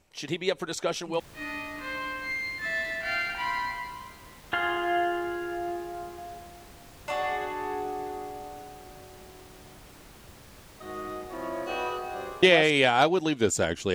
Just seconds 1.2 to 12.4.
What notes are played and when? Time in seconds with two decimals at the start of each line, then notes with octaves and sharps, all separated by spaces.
1.35 D4 D#5
1.81 C5
2.21 C7
2.60 E5 A6
3.03 F5 G5
3.37 B5 C6
4.53 F4 G#4 F5 C6
7.08 D4 F#4 G#4
10.80 G#2 D#3 F#4 D#5
11.29 F3 C4 E4 C#5
11.66 F#4 G#4 B4 D5 D#5 G5
12.12 G2 C#3 F#3 G#4 C5 D5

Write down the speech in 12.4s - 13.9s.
Yeah, West? yeah, yeah. I would leave this actually.